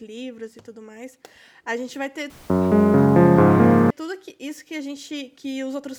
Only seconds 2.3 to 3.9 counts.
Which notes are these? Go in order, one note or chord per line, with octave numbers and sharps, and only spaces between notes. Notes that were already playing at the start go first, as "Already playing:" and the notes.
F#2
G#3
C#3
F3
G#2
A#3